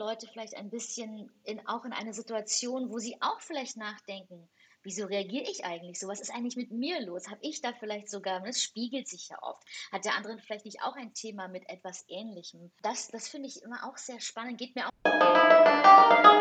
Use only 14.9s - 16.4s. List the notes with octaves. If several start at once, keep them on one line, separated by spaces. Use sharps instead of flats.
G#5
F3
E4
E5
D4
G4
A#4
F5
G#4